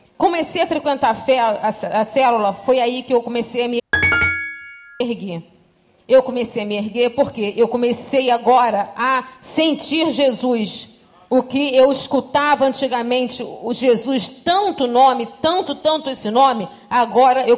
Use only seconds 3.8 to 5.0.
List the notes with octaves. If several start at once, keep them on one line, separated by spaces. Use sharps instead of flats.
G#6
C#7
F6
C#7